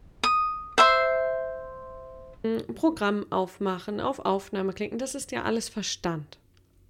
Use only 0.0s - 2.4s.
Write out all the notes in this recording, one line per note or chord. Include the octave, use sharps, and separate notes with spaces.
D#6
C5 E5 C6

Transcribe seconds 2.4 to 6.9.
mm, Programm aufmachen, auf Aufnahme klicken, das ist ja alles Verstand.